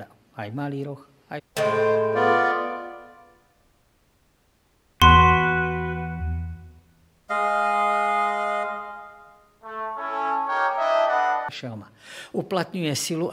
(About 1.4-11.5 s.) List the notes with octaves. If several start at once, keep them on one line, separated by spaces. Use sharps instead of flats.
A2 G#3 C5 G5
B3 F4 D5
E2 F#4 B4 C6
G#3 D#5 F5
A3
C#4 E4 A4
A#3 D#4 G4 A#4 C#5 G5
D4 E4 G4 D#5 E5
D4 A4 B4 D5 D#5 F#5